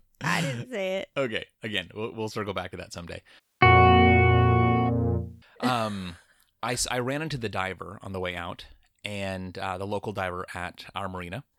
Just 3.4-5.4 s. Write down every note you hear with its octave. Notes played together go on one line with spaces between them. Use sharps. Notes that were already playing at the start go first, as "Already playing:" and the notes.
F2 A#2 F#4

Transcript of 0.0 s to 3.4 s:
I didn't say it. okay, again, we'll, we'll circle back to that someday.